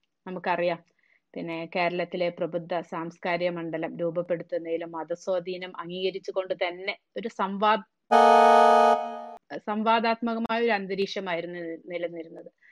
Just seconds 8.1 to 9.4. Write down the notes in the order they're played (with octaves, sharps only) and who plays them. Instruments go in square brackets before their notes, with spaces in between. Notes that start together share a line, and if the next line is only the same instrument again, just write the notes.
[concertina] A#3 A4 D#5 F#5 G#5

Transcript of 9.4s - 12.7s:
സംവാദാത്മകമായ ഒരു അന്തരീക്ഷമായിരുന്നു നിലനിന്നിരുന്നത്.